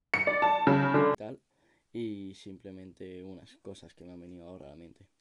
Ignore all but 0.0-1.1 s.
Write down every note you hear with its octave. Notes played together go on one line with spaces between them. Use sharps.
C#7
D5
A5
C#3
D3